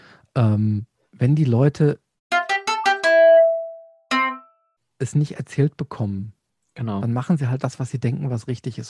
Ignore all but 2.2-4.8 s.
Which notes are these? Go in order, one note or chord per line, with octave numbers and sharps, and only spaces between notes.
F4
G4
A4
G4
E4
C4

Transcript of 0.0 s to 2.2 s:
ähm, wenn die Leute